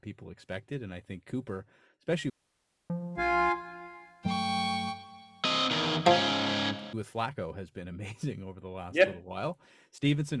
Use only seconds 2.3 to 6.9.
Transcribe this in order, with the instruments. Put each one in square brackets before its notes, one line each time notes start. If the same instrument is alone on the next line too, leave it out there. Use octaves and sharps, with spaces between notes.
[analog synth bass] F3
[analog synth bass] A#1 [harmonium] F4 F5 G#5
[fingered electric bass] G2 F#3 A3 [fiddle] G5 C#6
[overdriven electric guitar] C4 D#5
E2 D#3
[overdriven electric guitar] G#2 C#4 [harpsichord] F3